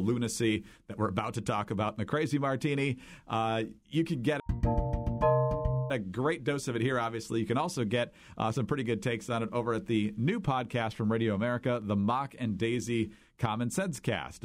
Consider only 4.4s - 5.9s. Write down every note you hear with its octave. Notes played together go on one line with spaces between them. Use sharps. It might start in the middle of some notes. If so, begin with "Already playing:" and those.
Already playing: A#5
A#2
A#2 D#4 A#4 D5 F5 A5
C3
A#2
A#2
C3 A#4 D#5 A5 C6
D3
C3